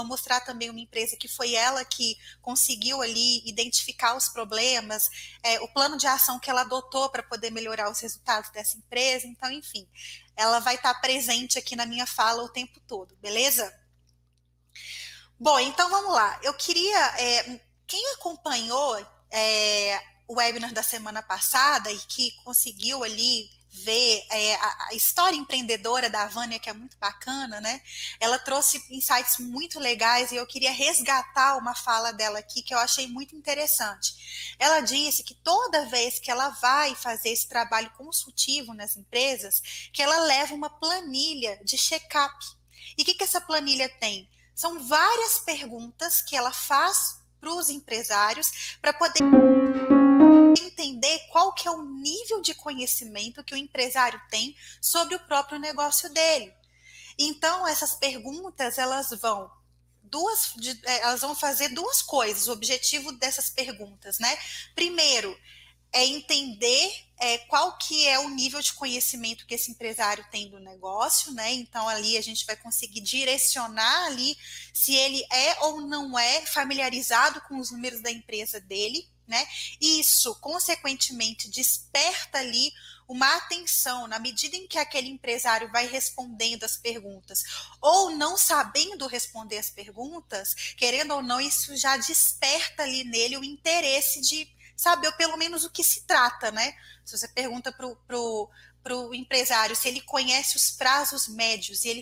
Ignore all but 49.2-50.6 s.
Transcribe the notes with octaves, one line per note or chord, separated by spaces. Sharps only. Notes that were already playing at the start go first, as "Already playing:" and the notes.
Already playing: C#4
C4
C#4
D#4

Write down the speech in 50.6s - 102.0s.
entender qual que é o nível de conhecimento que o empresário tem sobre o próprio negócio dele. Então, essas perguntas, elas vão duas, é, elas vão fazer duas coisas, o objetivo dessas perguntas, né? Primeiro, é entender é, qual que é o nível de conhecimento que esse empresário tem do negócio, né? Então ali a gente vai conseguir direcionar ali se ele é ou não é familiarizado com os números da empresa dele, né? Isso, consequentemente, desperta ali uma atenção na medida em que aquele empresário vai respondendo as perguntas ou não sabendo responder as perguntas, querendo ou não, isso já desperta ali nele o interesse de saber pelo menos o que se trata, né? Se você pergunta para o pro, pro empresário se ele conhece os prazos médios e ele